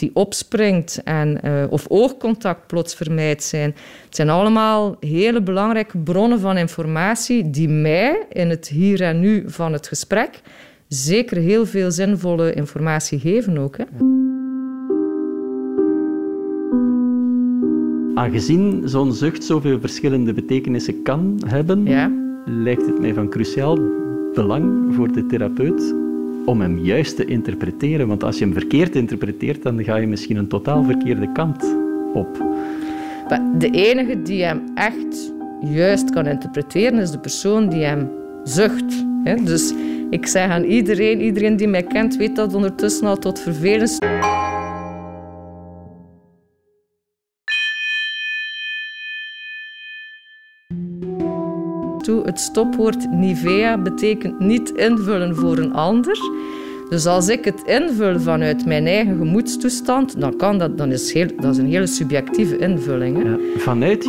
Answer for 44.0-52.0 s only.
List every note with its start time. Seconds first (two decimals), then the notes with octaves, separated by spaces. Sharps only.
44.02 F2 D#4 E4 G#4
44.22 G#5 C6
47.48 A6 D#7 G7
50.71 F3
51.02 F#4
51.20 E4
51.83 C4